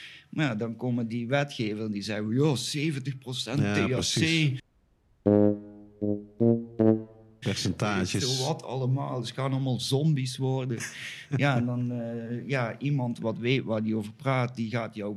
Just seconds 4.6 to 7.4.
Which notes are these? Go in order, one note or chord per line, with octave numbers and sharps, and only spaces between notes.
G#2
G#2
A#2
A2